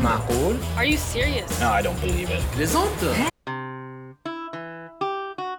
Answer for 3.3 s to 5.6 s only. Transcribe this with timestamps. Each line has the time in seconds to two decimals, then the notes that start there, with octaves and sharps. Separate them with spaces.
3.47 C3
4.25 E4
4.53 E3
5.01 G4
5.38 F#4